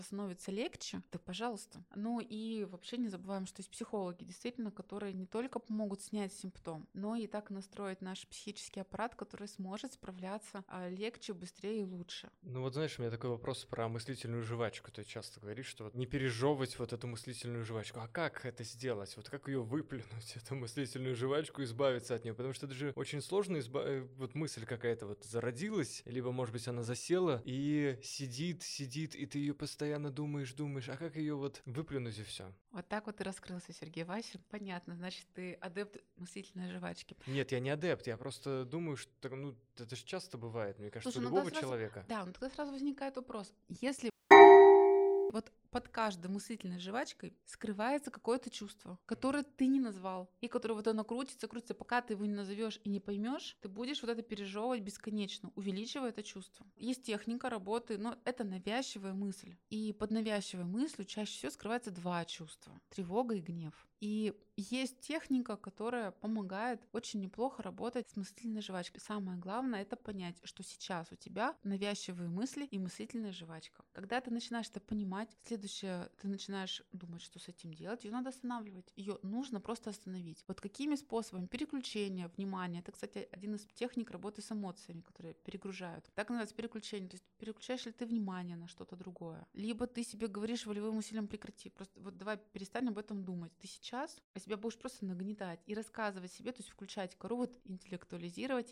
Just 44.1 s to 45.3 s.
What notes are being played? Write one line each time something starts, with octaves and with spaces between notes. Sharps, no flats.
E4 G4 F5 G5 G#5